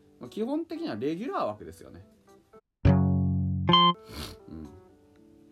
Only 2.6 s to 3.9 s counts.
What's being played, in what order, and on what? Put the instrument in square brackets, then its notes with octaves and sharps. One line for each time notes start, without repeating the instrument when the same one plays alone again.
[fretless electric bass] F#2 C#3 F#3
[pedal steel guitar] F3 C6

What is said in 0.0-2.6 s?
ま基本的にはレギュラー枠ですよね。